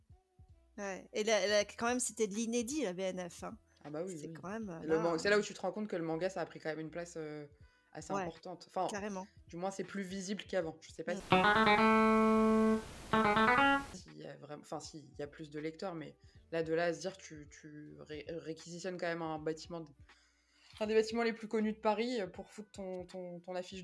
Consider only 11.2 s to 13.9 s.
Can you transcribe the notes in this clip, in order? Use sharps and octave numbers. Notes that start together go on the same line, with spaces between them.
F#3
G#3
A3
G#3
A3
A3
G#3
A3
B3
C#4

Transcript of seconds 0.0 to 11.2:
Ouais. Et là, là, quand même, c'était de l'inédit, la BNF. Hein. Ah bah oui. c'est oui. quand même. Le là, man- C'est là où tu te rends compte que le manga, ça a pris quand même une place euh, assez Ouais. importante. Enfin, Carrément. Du moins, c'est plus visible qu'avant. Je sais pas Mm.